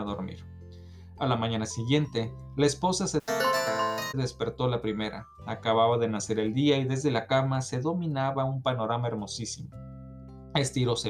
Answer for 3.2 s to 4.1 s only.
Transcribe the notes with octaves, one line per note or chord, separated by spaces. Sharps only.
A3 A#3
A4 C5 C6
E4 A5 D6
A2
C6
D#5 A#5